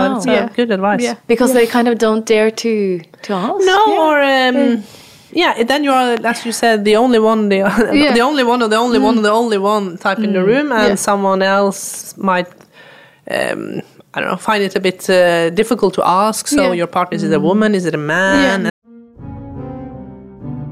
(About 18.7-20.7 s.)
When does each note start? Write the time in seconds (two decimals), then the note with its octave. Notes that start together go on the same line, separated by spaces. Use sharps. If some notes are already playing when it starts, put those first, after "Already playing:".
18.85 A#3
19.16 F1 E2 A2 C#3 B3 C#4
19.53 C#2 C#3 F#3 B3 C4
19.88 C3 G3
20.39 F#1 C#2 B2 D3 B3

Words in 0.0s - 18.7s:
uh, it's uh, Yeah. good advice. Yeah. because they kind of don't dare to to ask. No, or um, yeah, then you are, as you said, the only one, the, Yeah. the only one, or the only one, or the only one type in the room, and Yeah. someone else might, um, I don't know, find it a bit uh, difficult to ask. So Yeah. your partner is it a woman, is it a man, Yeah.